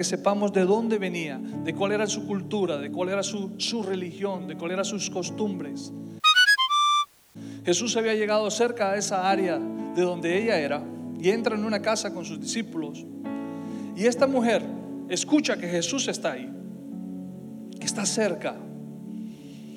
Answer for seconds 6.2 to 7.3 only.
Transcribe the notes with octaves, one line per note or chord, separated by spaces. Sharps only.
D#6
F#6
G#6
C6
D6